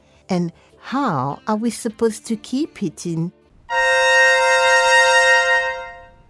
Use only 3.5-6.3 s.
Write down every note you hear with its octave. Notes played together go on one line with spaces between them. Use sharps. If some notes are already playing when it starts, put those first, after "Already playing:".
C5 F5 A#5